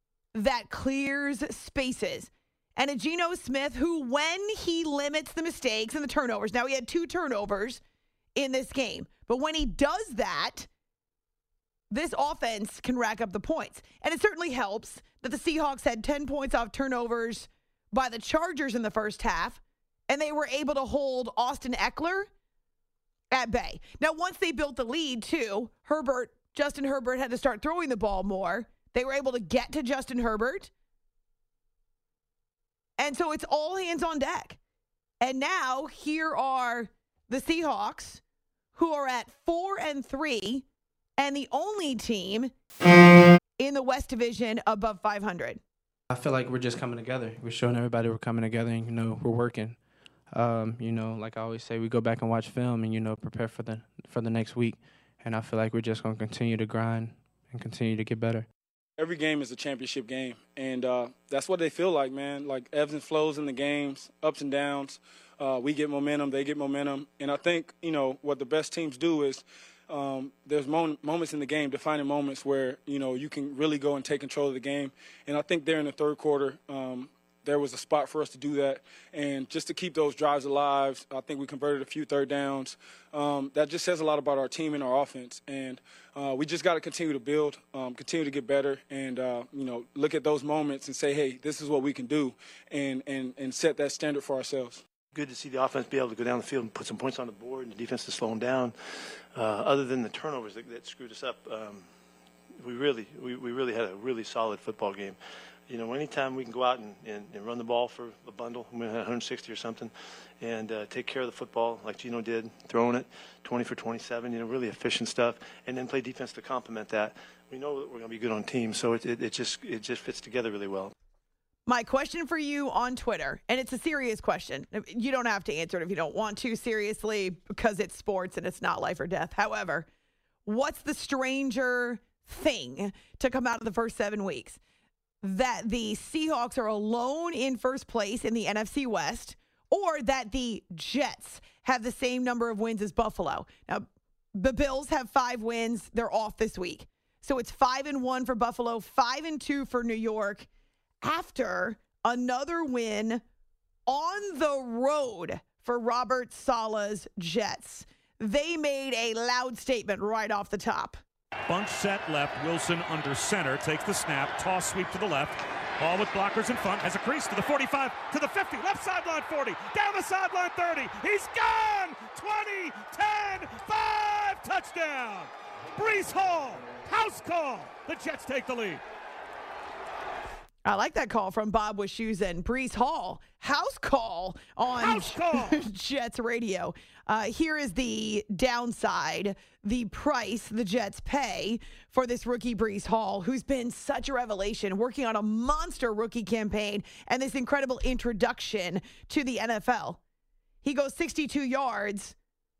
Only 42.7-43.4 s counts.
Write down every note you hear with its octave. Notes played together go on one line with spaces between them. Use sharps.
F3